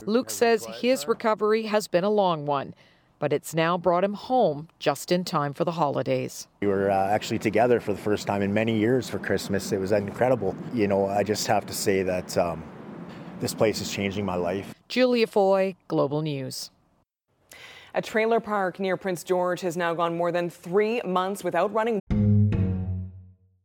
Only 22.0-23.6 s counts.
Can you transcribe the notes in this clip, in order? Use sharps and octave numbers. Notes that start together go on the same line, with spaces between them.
G#2
F#2